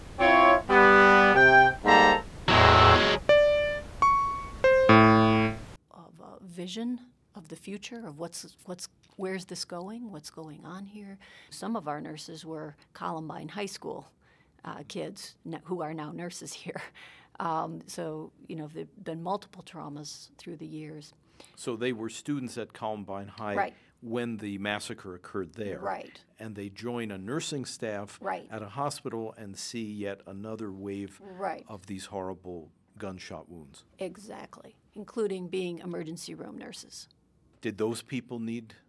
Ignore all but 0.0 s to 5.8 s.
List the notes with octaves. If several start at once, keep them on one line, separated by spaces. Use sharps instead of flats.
C4 E4 F4 C#5
G3 B3
C3 G5
G#2 G3 A#3 A4 C5 A#5
E2 A2 F#3 G#3 E6
D5
C#6
C5
A2